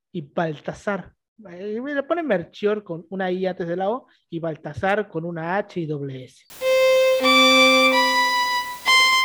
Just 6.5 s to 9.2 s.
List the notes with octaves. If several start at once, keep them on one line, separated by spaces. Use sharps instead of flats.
C5
C4 D6
B5
C6